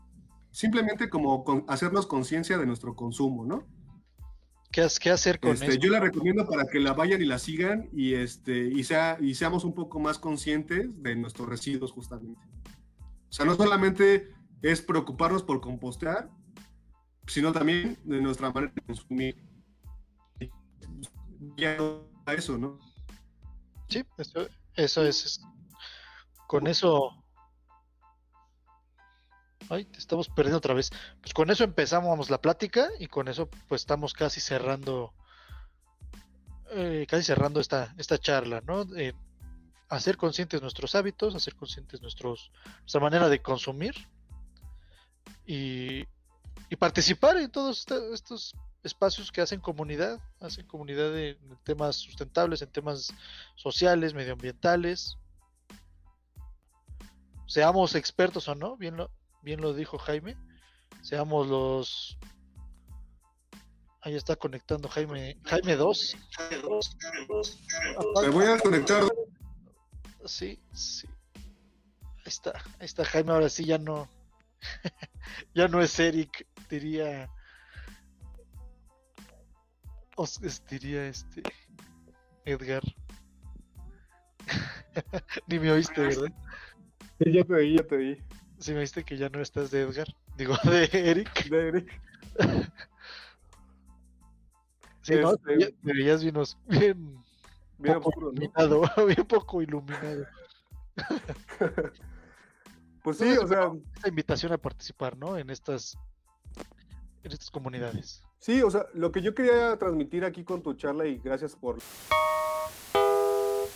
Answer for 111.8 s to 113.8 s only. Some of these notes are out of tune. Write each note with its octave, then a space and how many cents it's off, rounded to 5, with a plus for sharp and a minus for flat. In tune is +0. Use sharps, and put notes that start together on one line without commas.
D#5 +0 A#5 +0 C#6 +0
G#4 -45 B4 +0 E5 +0